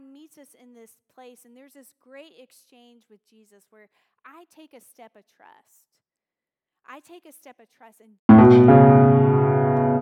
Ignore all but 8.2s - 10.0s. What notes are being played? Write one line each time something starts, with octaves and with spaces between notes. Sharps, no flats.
A2
B2
C#3